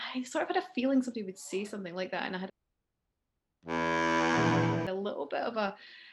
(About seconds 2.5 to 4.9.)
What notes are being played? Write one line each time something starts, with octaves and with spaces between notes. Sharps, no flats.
E2
A#1 A2 E3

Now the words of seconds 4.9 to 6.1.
a little bit of a.